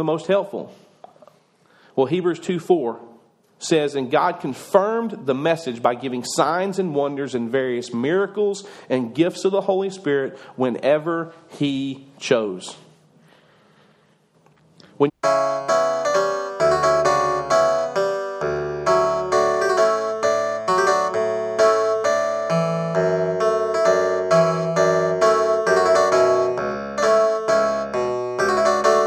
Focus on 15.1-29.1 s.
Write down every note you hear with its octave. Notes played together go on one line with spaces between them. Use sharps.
C#3 C#4 E4
B3 C#4 E4
D4
G3 C#4
D2 E4
F#4
C#4 E4
C#3 D4 F#4
B3 C#4 E4
G3
D2
F#3 C#4 E4
A2 D4 F#4
G4
F#4
A3 C#4 E4
A2 D4
F#3 F#4
G4
D4 F#4
A2
A3 C#4 E4
A2 D4
E3
F#2
A3
E4
F#2 D4
E3 C#4 E4
F#2 D4
A3 C#4 E4
F#2 G4
F#4
E4
D4 F#4
B2 C#4 E4
C#2
D4
A3 C#4 E4
C#2 C#4 E4
B2
C#2 G4
F#4
E4
D4 F#4
A3 D4 F#4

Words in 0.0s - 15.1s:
the most helpful? Well, Hebrews 2 4 says, And God confirmed the message by giving signs and wonders and various miracles and gifts of the Holy Spirit whenever He chose. When